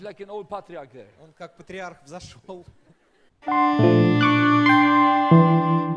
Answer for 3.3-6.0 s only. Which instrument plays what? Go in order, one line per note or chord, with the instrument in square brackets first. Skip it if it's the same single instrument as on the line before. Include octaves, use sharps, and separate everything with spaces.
[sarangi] D4 [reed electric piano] F#5 C6
[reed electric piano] A#2 [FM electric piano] F3 A3
[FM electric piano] C#6 D6 F#6
G5 C6
[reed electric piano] E3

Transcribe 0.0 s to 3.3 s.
like an old patriarch there. Он как патриарх взошел.